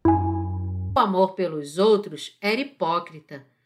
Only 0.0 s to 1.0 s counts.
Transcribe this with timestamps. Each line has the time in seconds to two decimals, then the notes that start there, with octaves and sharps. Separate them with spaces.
0.05 F#2 E4 G#5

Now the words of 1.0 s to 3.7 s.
amor pelos outros era hipócrita,